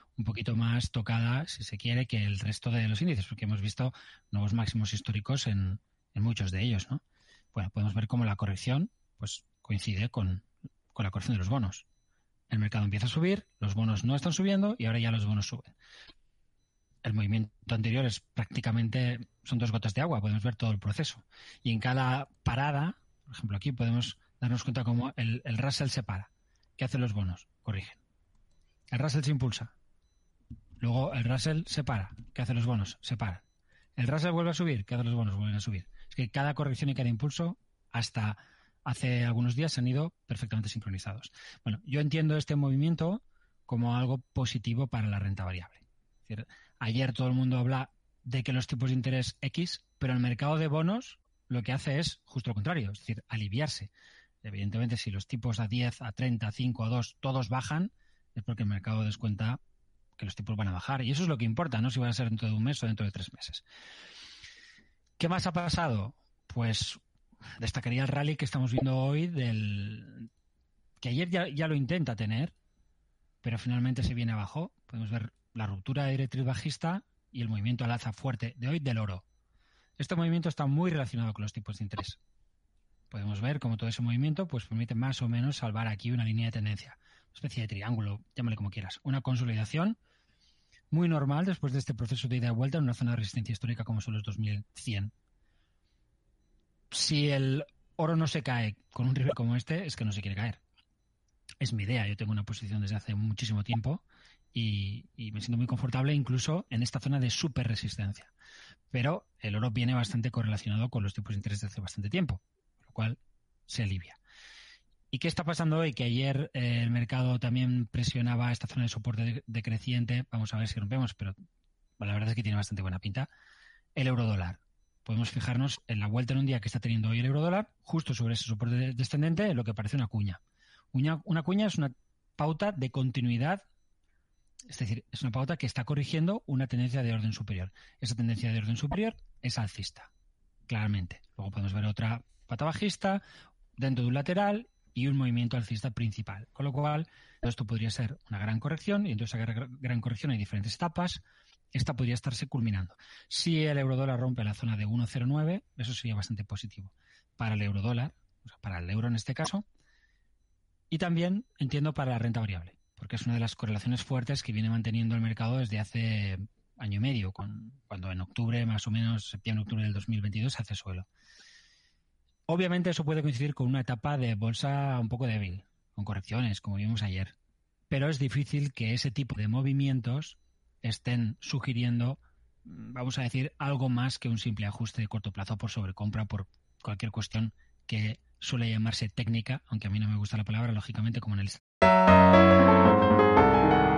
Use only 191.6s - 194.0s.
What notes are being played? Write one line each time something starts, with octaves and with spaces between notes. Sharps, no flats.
F#3 E5
F#2 D#5
E4 C#5
C#5
C4
A4
G#2 C5
C5
G#2
G#4
C2 A4
G#5
D#3
F#5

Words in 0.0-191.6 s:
un poquito más tocada, si se quiere, que el resto de los índices, porque hemos visto nuevos máximos históricos en, en muchos de ellos, ¿no? Bueno, podemos ver cómo la corrección, pues coincide con, con la corrección de los bonos. El mercado empieza a subir, los bonos no están subiendo y ahora ya los bonos suben. El movimiento anterior es prácticamente, son dos gotas de agua, podemos ver todo el proceso. Y en cada parada, por ejemplo aquí podemos darnos cuenta cómo el, el Russell se para. ¿Qué hacen los bonos? Corrigen. El Russell se impulsa. Luego el Russell se para. ¿Qué hacen los bonos? Se paran. El Russell vuelve a subir. ¿Qué hacen los bonos? Vuelven a subir. Es que cada corrección y cada impulso, hasta hace algunos días se han ido perfectamente sincronizados. Bueno, yo entiendo este movimiento como algo positivo para la renta variable. Ayer todo el mundo habla de que los tipos de interés X, pero el mercado de bonos lo que hace es justo lo contrario, es decir, aliviarse. Evidentemente, si los tipos a 10, a 30, a 5, a 2, todos bajan, es porque el mercado descuenta que los tipos van a bajar. Y eso es lo que importa, no si van a ser dentro de un mes o dentro de tres meses. ¿Qué más ha pasado? Pues destacaría el rally que estamos viendo hoy del que ayer ya, ya, lo intenta tener, pero finalmente se viene abajo. Podemos ver la ruptura de directriz bajista y el movimiento al alza fuerte de hoy del oro. Este movimiento está muy relacionado con los tipos de interés. Podemos ver cómo todo ese movimiento pues permite más o menos salvar aquí una línea de tendencia. especie de triángulo, llámale como quieras, una consolidación muy normal después de este proceso de ida y vuelta en una zona de resistencia histórica como son los 2100. Si el oro no se cae con un riesgo como este, es que no se quiere caer. Es mi idea. Yo tengo una posición desde hace muchísimo tiempo y, me siento muy confortable incluso en esta zona de super resistencia. Pero el oro viene bastante correlacionado con los tipos de interés de hace bastante tiempo, lo cual se alivia. ¿Y qué está pasando hoy? Que ayer eh, el mercado también presionaba esta zona de soporte decreciente. Vamos a ver si rompemos, pero la verdad es que tiene bastante buena pinta. El euro dólar. Podemos fijarnos en la vuelta en un día que está teniendo hoy el euro dólar, justo sobre ese soporte descendente, lo que parece una cuña. Una, una cuña es una pauta de continuidad, es decir, es una pauta que está corrigiendo una tendencia de orden superior. Esa tendencia de orden superior es alcista, claramente. Luego podemos ver otra pata bajista dentro de un lateral y un movimiento alcista principal. Con lo cual, esto podría ser una gran corrección y entonces esa gran corrección hay diferentes etapas. Esta podría estarse culminando. Si el eurodólar rompe la zona de 1,09, eso sería bastante positivo para el eurodólar, o sea, para el euro en este caso, y también entiendo para la renta variable, porque es una de las correlaciones fuertes que viene manteniendo el mercado desde hace año y medio, cuando en octubre, más o menos, septiembre-octubre del 2022, hace suelo. Obviamente eso puede coincidir con una etapa de bolsa un poco débil, con correcciones, como vimos ayer. Pero es difícil que ese tipo de movimientos estén sugiriendo, vamos a decir, algo más que un simple ajuste de corto plazo por sobrecompra, por cualquier cuestión que suele llamarse técnica, aunque a mí no me gusta la palabra, lógicamente, como analista